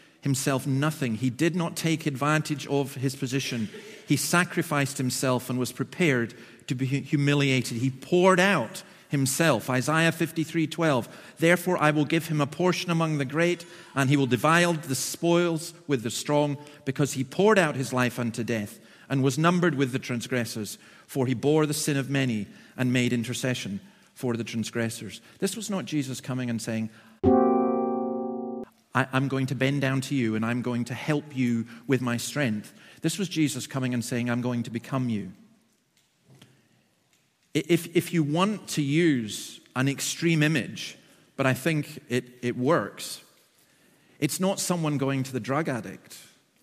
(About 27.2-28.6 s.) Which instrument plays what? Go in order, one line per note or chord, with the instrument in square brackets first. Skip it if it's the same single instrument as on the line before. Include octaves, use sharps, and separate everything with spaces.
[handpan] A#3 C4 F#4 G4